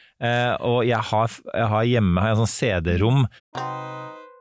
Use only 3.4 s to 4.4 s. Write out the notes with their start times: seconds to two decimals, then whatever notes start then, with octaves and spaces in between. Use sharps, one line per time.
3.55 C3 F#3 C4 D#4 B4 C5